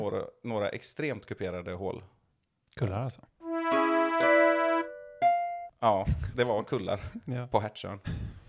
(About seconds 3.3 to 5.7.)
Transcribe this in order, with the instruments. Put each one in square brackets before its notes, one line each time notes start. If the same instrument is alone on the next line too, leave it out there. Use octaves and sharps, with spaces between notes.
[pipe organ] E4
[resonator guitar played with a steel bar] C#4 G#4
B4 D5
F5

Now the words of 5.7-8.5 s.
Ja, det var kullar Ja. på Hertsön.